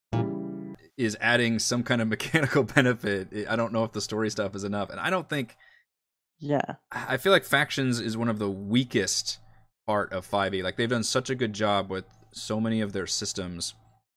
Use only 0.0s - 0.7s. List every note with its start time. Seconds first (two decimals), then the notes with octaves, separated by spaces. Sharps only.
0.12 A#2 C#3 E3 G3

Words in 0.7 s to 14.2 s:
is adding some kind of mechanical benefit. I don't know if the story stuff is enough, and I don't think Yeah, I feel like factions is one of the weakest part of 5e. Like they've done such a good job with so many of their systems,